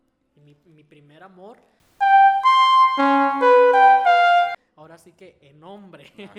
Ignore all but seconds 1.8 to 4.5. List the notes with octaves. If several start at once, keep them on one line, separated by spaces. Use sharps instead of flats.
G5
C6
C#4
B4
G5
F5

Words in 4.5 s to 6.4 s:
ahora sí que en hombre,